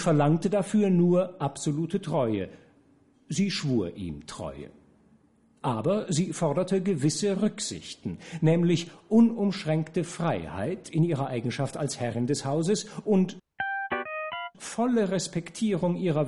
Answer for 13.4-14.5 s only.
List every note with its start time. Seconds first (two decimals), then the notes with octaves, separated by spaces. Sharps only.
13.60 G5
13.92 B3 F#4 G4 D5
14.05 D#5
14.32 F5 B5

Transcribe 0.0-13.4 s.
verlangte dafür nur absolute Treue. Sie schwur ihm Treue. Aber sie forderte gewisse Rücksichten, nämlich unumschränkte Freiheit in ihrer Eigenschaft als Herrin des Hauses und